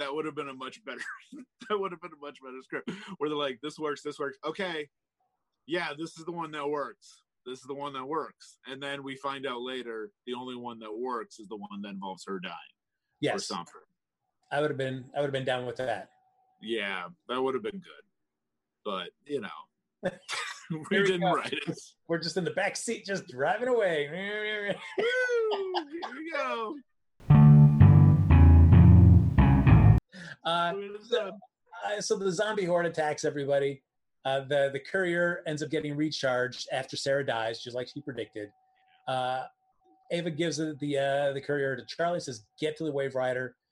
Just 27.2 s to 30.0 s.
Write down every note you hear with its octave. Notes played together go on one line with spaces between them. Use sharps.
D3 A3
G2 D3 E3
E2 C#3
F2 A2 C#3
C2 C#3
A1 D#2 G#2 C3